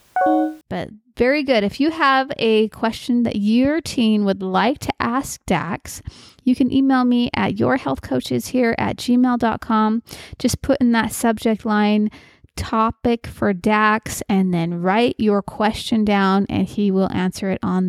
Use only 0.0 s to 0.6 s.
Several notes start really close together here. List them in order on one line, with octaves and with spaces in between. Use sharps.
F#5 C#5 D#4